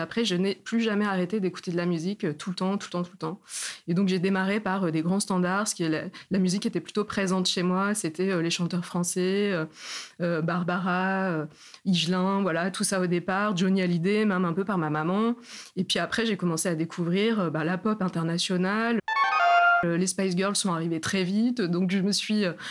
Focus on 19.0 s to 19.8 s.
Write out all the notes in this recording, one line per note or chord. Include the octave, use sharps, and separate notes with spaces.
A5
C#6
G5
D#6
F5